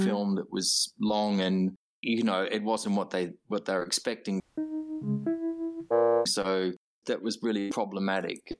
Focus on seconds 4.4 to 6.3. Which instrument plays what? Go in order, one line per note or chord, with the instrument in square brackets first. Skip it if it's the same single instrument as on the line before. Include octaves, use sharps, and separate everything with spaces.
[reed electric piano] D#4
C#3 G#3
E4
[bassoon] A#2 [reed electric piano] B4